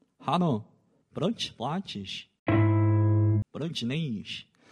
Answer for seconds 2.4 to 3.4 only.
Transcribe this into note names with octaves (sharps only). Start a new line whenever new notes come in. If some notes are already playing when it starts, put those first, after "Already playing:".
G#2 E4 C5 E5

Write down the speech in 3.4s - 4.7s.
Proč nejíš?